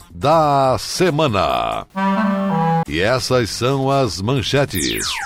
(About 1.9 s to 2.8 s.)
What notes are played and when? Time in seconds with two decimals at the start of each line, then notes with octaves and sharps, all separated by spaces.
1.96 G3
2.17 A3
2.23 G3
2.51 E3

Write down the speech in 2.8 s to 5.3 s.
E essas são as manchetes.